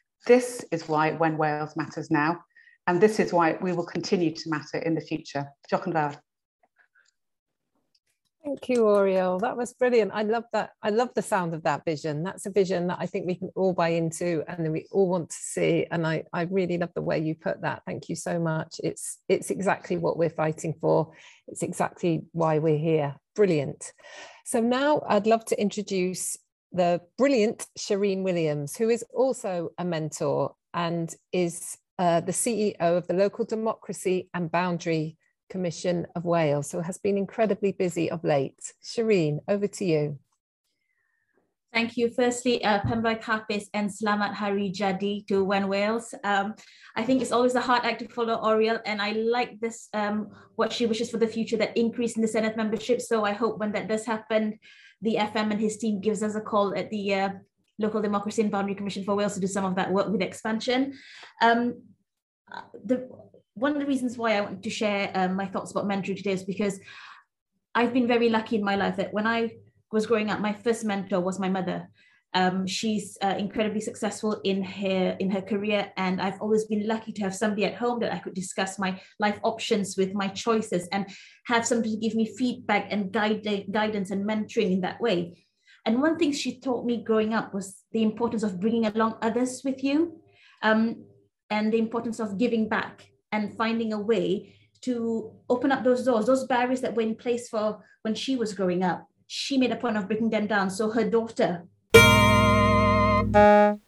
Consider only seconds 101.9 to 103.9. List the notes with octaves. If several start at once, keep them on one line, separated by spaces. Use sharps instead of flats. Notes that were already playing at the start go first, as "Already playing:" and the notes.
B1 G#2 B2 A#4 D#5 C6
G#3